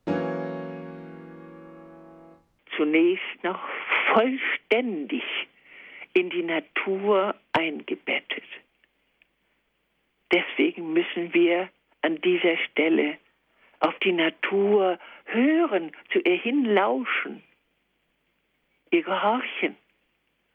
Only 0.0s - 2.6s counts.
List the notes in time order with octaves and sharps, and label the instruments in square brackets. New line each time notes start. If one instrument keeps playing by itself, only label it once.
[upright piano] E3 F#3 A#3 C#4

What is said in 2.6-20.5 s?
zunächst noch vollständig in die Natur eingebettet. Deswegen müssen wir an dieser Stelle auf die Natur hören, zu ihr hinlauschen, ihr gehorchen.